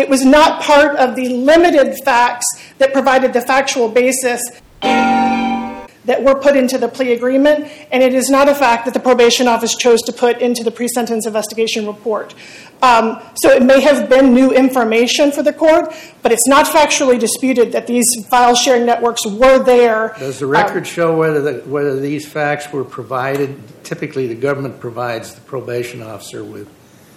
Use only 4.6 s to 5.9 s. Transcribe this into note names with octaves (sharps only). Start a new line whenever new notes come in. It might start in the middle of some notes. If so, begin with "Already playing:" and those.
F#1 G3 B3 A#4 G5